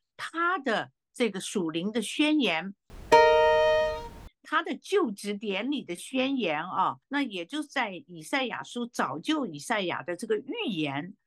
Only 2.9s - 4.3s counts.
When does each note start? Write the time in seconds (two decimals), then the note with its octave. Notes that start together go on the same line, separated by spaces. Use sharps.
3.12 A#4 D#5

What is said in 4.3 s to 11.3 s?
他的就职典礼的宣言啊，那也就在以赛亚书早就以赛亚的这个预言。